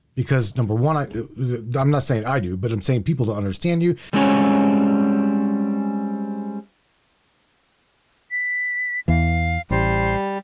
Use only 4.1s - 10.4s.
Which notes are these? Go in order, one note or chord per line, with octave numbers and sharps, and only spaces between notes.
G3 G#3 C4 C#4 F#4 C#5
B6
E2 E3 F5
A1 G3 C5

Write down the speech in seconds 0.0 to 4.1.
because number one, I I'm not saying I do, but I'm saying people don't understand you.